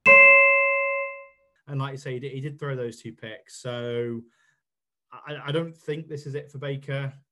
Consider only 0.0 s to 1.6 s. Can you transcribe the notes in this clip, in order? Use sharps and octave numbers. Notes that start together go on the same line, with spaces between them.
C#5 C6 C7 E7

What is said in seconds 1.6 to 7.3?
And like you say, he did, he did throw those two picks, so. I, I, don't think this is it for Baker.